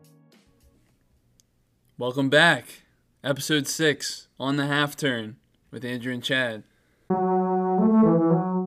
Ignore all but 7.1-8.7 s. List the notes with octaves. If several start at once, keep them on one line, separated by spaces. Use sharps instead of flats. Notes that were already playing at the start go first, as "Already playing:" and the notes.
Already playing: F#3
A3
A3
E3
E3
F#3